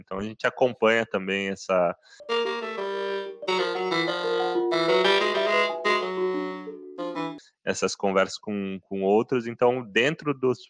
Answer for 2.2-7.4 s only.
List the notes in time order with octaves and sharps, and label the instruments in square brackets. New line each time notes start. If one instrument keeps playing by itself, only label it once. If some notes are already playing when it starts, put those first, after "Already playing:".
Already playing: [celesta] D5
[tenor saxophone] A#3 [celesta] A#4
[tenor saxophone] A#3 [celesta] G4
[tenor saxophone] A3 [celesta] G4
[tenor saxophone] G3 [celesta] D5
[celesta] A#4
G4
G4
D5
[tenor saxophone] F#3
[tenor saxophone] F3 [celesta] A#4
[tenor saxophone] F#3 [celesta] F#5
[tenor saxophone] E3 [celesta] F4
[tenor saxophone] F3 [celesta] D5
[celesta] A#4
F#5
F4
[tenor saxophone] E3 [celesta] E5
[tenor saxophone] F#3 [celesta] B4
[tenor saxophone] G3 [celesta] G#5
[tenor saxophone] G#3 [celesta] F#4
[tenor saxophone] G3 [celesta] E5
[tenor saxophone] G#3
[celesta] B4
G#5
[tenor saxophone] G#3 [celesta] F#4
[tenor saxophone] F#3 [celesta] A4
[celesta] F#4
D4
D4
A4
F#4
[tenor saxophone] F3 [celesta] D4
[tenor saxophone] E3 [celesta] D4